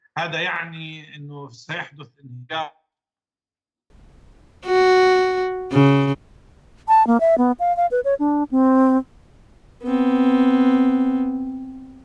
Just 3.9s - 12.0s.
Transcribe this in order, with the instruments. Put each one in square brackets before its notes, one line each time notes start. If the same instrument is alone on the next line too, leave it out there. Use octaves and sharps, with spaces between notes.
[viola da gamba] F#4
C#3
[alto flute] A5
A#3
E5
B3
F5
F5
B4
C#5
D4
C4
[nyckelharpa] B3 C4